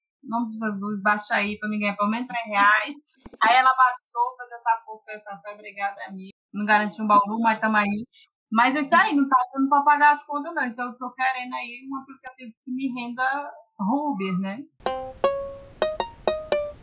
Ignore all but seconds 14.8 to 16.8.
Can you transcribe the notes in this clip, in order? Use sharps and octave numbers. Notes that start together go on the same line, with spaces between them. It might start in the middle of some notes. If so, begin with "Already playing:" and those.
C4
C#5
D#5
A#5
D#5
D5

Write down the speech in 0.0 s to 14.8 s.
em nome de Jesus, baixa aí pra me ganhar pelo menos 3 reais. Aí ela baixou, fez essa força, essa fé, obrigada, amiga. Não garantiu um baú, mas tamo aí. Mas isso aí, não tá dando pra pagar as contas, não. Então eu tô querendo aí um aplicativo que me renda Uber, né?